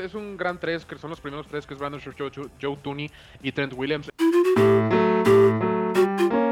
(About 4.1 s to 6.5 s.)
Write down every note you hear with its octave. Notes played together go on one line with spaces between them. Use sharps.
E4
F4
F#4
A2 G4
F#3 A3
A2 G4
F#3 A3
G3 F#4
F4
A#3 C#4